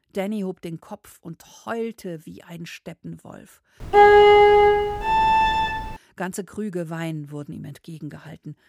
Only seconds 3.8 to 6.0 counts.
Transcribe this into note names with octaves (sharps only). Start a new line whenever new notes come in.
G#4
A5